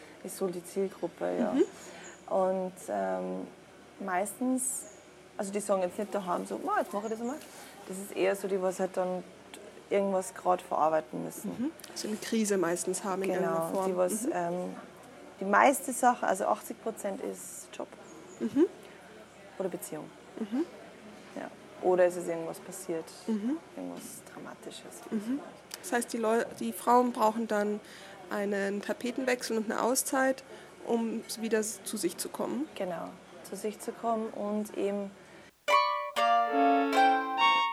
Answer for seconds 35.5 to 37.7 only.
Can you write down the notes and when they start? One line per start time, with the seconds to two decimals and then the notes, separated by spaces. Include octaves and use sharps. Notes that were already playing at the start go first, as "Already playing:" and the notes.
35.68 D5 B5 C#6
36.16 A#3 D5 F5
36.48 C#4 A4
36.93 E4 C5 G5
37.39 A#5 C#6